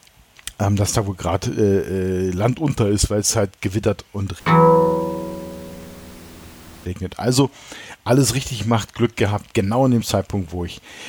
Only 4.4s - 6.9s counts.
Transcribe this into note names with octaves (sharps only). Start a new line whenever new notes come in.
E2 E3 F#3